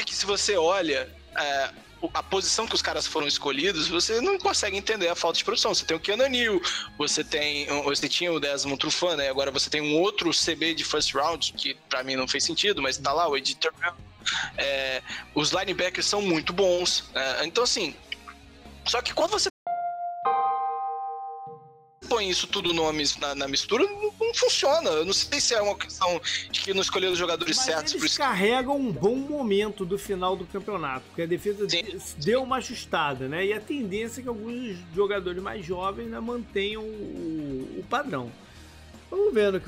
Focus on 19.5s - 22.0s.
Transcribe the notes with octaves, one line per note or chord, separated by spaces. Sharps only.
F5
A#4 G5 C6 D#6